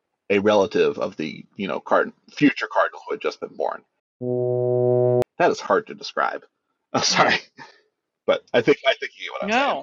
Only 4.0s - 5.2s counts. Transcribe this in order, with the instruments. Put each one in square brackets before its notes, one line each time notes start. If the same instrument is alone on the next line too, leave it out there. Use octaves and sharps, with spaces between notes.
[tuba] B2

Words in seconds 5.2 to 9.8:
That is hard to describe. Oh, sorry, but I think I think you get what I'm saying.